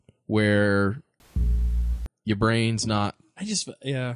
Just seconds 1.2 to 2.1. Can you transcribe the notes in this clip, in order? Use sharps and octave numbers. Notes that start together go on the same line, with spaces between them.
A#1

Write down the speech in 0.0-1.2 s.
where